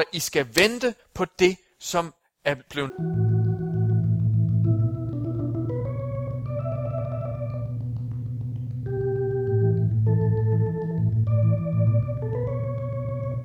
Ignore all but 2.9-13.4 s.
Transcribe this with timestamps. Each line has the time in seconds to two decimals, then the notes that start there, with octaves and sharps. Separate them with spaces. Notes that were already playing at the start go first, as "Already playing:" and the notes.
Already playing: F#4
2.98 E3
3.14 A2
3.29 E3
3.45 E3
3.59 E3
3.74 A2
3.90 E3
4.04 A2
4.20 A2
4.34 E3
4.49 A2
4.64 B2 E4
4.80 B2
4.95 B2
5.09 B2 D4
5.24 B2 E4
5.35 E4
5.39 B2 D4
5.55 B2 E4
5.69 B2 B4
5.85 B2 C#5
6.00 B2
6.15 B2
6.31 B2
6.46 B2 D5
6.59 B2 E5
6.72 B2 D5
6.86 E5
6.91 B2
6.98 D5
7.05 B2
7.12 E5
7.21 B2 D5
7.35 B2
7.50 B2
7.66 B2
7.81 B2
7.97 B2
8.12 B2
8.26 B2
8.41 B2
8.56 B2
8.71 B2
8.86 B2 G4
9.01 B2
9.16 B2
9.31 B2
9.47 A2
9.62 E3
9.77 A2
9.91 A2
10.07 E3 A4
10.21 A2
10.37 A2
10.52 E3
10.67 E3
10.82 E3
10.98 A2
11.12 A2
11.27 A2 D5
11.43 E3
11.58 E3
11.73 A2
11.87 B2
12.03 B2
12.17 B2
12.22 A4
12.33 B2 B4
12.47 B2 C#5
12.64 B2
12.78 B2
12.93 B2
13.09 B2
13.23 B2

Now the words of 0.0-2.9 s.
der, I skal vente på det, som er blevet